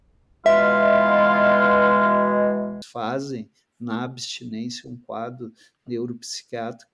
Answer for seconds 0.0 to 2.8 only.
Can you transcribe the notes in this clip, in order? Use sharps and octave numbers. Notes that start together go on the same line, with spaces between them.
B2 E3 G#3 F4 E5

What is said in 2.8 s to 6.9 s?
fazem na abstinência um quadro neuropsiquiátrico